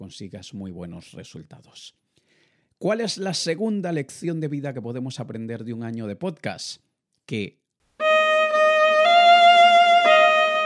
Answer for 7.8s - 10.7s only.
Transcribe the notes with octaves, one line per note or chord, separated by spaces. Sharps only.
D#5
D#5
F5
D#5